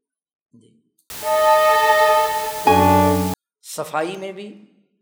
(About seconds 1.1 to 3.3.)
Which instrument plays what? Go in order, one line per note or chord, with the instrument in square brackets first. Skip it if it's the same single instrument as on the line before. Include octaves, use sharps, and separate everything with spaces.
[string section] A4 [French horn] D#5
[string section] F#2 [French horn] D4 [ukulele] F#4 G#5 [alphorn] A4